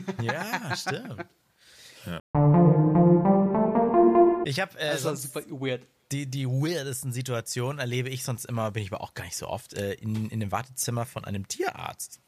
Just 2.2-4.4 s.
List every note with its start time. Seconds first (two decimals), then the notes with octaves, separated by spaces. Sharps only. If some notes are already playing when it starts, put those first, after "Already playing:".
2.35 D3
2.54 F3
2.66 D#3
2.95 F3
3.25 G3
3.54 A3
3.75 A#3
3.94 F4
4.15 F4